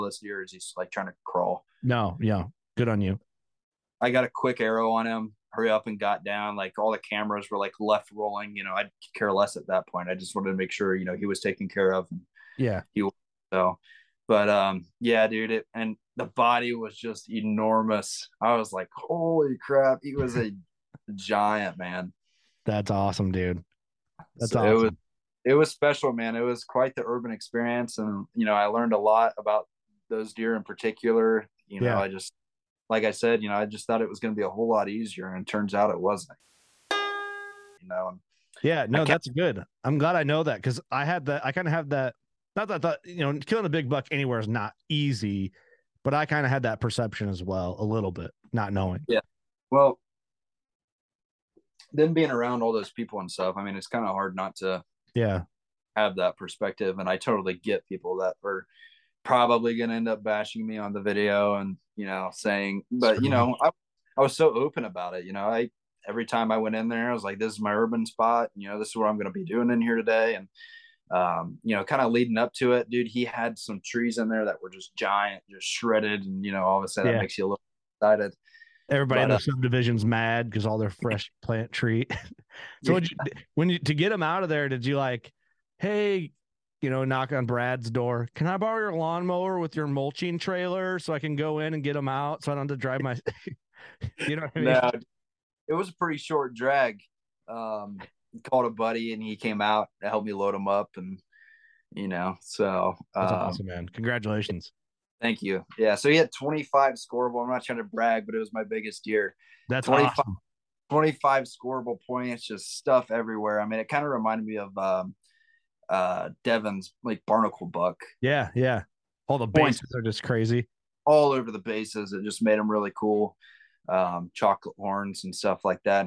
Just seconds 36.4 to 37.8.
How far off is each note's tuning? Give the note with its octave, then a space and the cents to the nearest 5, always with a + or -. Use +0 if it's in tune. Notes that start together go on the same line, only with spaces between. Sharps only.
G#4 -40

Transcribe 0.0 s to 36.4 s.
this deer as he's like trying to crawl. No. Yeah. Good on you. I got a quick arrow on him. Hurry up and got down. Like all the cameras were like left rolling. You know, I'd care less at that point. I just wanted to make sure you know he was taken care of. And Yeah. so, but um, yeah, dude. It and the body was just enormous. I was like, holy crap, he was a giant man. That's awesome, dude. That's So awesome. It was it was special, man. It was quite the urban experience, and you know, I learned a lot about those deer in particular. You know, Yeah. I just like I said, you know, I just thought it was going to be a whole lot easier, and it turns out it wasn't.